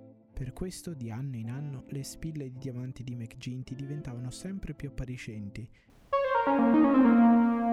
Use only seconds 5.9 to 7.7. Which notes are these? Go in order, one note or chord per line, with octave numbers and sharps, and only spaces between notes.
C#5
C5
A#4
C#4
A#3
D#4
C#4
C4
A#3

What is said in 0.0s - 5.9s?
Per questo, di anno in anno, le spille di diamanti di McGinty diventavano sempre più appariscenti,